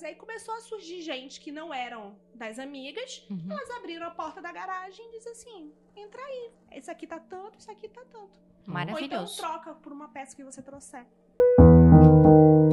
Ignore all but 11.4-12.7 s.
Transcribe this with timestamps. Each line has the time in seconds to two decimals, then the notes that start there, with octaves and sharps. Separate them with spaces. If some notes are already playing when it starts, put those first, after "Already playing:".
Already playing: B4
11.58 E2
11.92 D#3
12.25 D#3